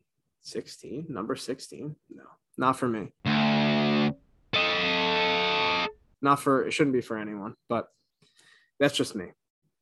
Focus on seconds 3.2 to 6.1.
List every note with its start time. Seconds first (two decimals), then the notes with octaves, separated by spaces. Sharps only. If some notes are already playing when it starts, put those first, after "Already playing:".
3.26 D2
4.54 A4 D#5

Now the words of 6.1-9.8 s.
Not for, it shouldn't be for anyone, but that's just me.